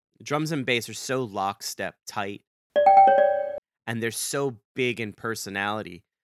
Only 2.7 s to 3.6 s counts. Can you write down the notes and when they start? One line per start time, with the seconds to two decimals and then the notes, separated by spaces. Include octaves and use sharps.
2.76 D5
2.86 G5
2.97 G5
3.07 C#5
3.18 D5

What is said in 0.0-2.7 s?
drums and bass are so lockstep tight